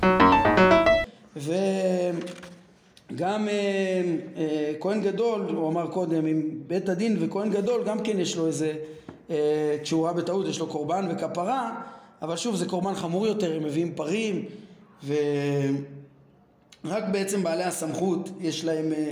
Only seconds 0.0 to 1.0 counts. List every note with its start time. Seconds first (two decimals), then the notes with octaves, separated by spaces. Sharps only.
0.03 F#3
0.20 F#2
0.32 A5
0.45 G#2
0.57 F#3
0.71 E4
0.86 E5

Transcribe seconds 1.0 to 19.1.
וגם אה, כהן גדול, הוא אמר קודם, עם בית הדין וכהן גדול גם כן יש לו איזה, כשהוא ראה בטעות יש לו קורבן וכפרה אבל שוב זה קורבן חמור יותר, הם מביאים פרים ורק בעצם בעלי הסמכות יש להם